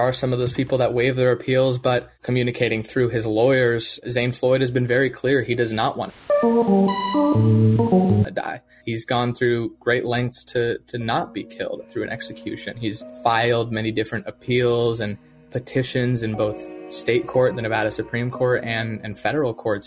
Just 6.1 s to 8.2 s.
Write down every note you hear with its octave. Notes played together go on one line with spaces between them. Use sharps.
D5
A#3
G3
B5
D4
A2
A#3
F#3
G#2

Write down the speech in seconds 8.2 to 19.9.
to die. He's gone through great lengths to, to not be killed through an execution. He's filed many different appeals and petitions in both state court, the Nevada Supreme Court, and, and federal courts